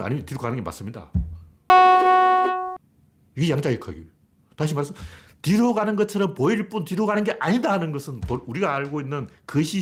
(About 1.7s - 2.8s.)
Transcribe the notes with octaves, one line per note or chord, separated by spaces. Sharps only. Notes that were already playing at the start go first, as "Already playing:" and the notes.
Already playing: F#4
F#4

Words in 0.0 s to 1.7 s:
아니면 뒤로 가는 게 맞습니다.